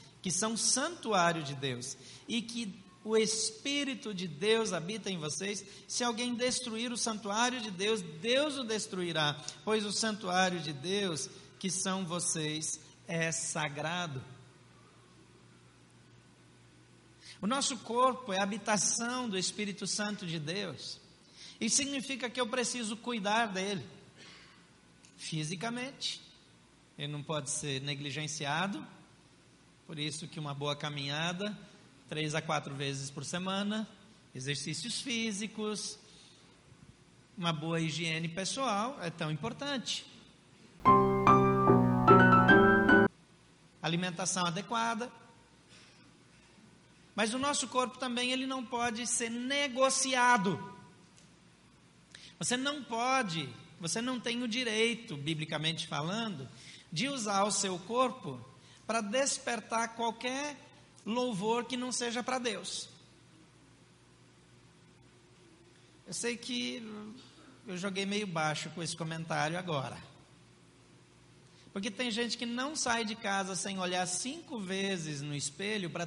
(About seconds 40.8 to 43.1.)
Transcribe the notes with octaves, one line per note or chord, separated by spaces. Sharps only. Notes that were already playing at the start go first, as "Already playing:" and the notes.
C3 G3 C6
C3 G3 D6
B2 F#3
B2 F#3 E6
F#6
E6
A2 G3 G6
A2 G3 F#6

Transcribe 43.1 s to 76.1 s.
Alimentação adequada. Mas o nosso corpo também ele não pode ser negociado. Você não pode, você não tem o direito, biblicamente falando, de usar o seu corpo para despertar qualquer louvor que não seja para Deus. Eu sei que eu joguei meio baixo com esse comentário agora. Porque tem gente que não sai de casa sem olhar cinco vezes no espelho para